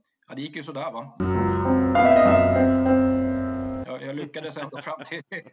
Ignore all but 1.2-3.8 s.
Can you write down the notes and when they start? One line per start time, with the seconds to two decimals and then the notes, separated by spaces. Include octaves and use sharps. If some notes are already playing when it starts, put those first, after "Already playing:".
Already playing: F#2 F#3
1.35 C#2
1.65 C4
1.94 B3 F5
2.05 E5
2.16 D#5
2.26 F#2 E5
2.55 C4
2.86 C4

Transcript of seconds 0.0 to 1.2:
ja, det gick ju sådär va.